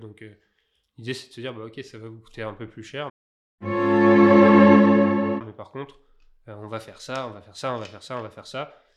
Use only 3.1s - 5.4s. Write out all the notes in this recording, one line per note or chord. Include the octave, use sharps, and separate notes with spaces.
G#2 C#4 F4 A4 C#5